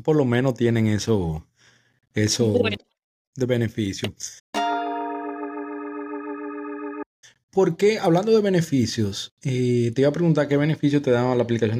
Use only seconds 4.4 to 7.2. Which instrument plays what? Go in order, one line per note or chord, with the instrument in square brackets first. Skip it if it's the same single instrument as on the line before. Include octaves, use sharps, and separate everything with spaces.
[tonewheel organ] D4 G#4 [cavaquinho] A#4 F5 A#5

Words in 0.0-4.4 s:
Por lo menos tienen eso, eso de beneficio.